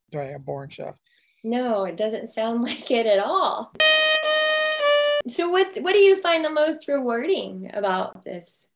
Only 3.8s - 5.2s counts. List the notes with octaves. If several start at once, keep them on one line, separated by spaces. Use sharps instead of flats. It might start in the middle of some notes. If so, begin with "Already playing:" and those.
Already playing: D#5
D#5
D5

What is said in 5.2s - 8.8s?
So what what do you find the most rewarding about this?